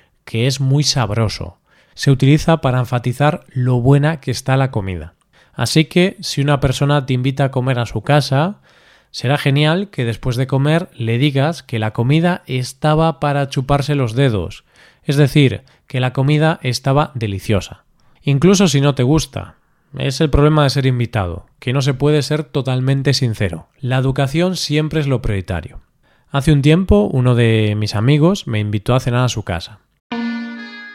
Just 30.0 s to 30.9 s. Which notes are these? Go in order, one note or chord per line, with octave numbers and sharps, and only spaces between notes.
A#3 D4
G#4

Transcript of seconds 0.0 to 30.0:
que es muy sabroso. Se utiliza para enfatizar lo buena que está la comida. Así que si una persona te invita a comer a su casa, Será genial que después de comer le digas que la comida estaba para chuparse los dedos, es decir, que la comida estaba deliciosa. Incluso si no te gusta. Es el problema de ser invitado, que no se puede ser totalmente sincero. La educación siempre es lo prioritario. Hace un tiempo uno de mis amigos me invitó a cenar a su casa.